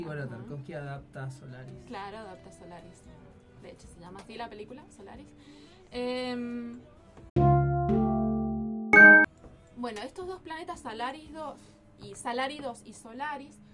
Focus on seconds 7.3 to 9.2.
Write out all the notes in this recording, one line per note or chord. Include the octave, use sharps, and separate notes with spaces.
C#2 F4
A3 G4
G#3 D#4 G#4 G6 C#7